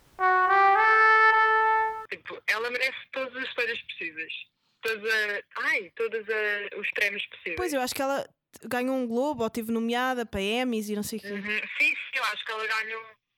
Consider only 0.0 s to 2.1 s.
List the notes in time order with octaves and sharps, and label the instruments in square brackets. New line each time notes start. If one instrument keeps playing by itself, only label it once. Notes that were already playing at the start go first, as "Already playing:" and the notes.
[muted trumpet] F#4
G4
A4
A4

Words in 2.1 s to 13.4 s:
Tipo, ela merece todas as histórias possíveis. Todas a, ai, todos os prémios possíveis. Pois eu acho que ela ganhou um globo ou teve nomeada para Emmys e não sei o quê. Uhum. Sim, sim, eu acho que ela ganhou